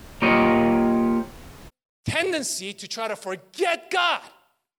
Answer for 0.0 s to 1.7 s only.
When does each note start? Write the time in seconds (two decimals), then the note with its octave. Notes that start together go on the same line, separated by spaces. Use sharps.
0.22 A#3 F4 G4 C#5 D#5